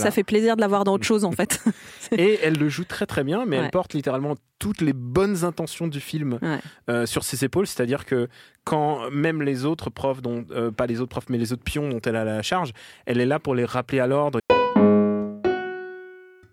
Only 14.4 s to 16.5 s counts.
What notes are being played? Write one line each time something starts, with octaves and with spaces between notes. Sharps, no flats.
B4
G#2
F#4